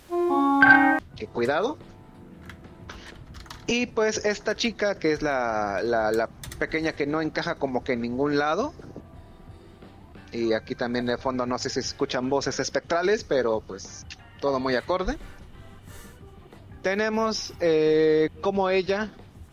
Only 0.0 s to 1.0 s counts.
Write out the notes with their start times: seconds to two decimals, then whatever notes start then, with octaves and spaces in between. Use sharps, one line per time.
0.11 F4
0.30 C#4
0.62 D#4 G5 G6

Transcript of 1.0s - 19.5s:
cuidado. Y pues esta chica, que es la, la, pequeña que no encaja como que en ningún lado, Y aquí también de fondo no sé si se escuchan voces espectrales, pero pues todo muy acorde. Tenemos eh, como ella